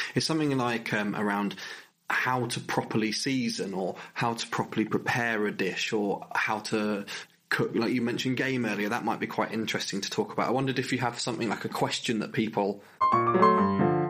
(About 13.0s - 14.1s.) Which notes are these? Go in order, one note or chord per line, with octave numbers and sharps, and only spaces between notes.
C6
A#2 C#6
D6
F#3
A3 C6
G2
D3 F3